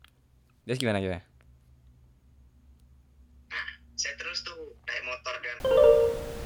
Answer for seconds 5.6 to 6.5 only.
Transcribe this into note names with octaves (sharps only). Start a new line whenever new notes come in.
C5
A#4
D5
A#4